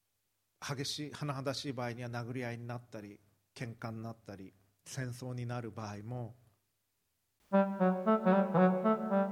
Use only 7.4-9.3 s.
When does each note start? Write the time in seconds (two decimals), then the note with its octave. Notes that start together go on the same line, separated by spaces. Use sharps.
7.53 G3
7.80 F#3
8.06 A3
8.26 F#3
8.33 G3
8.54 E3
8.58 F#3
8.84 A3
9.11 G3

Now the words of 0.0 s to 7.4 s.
激しい甚だしい場合には殴り合いになったり喧嘩になったり戦争になる場合も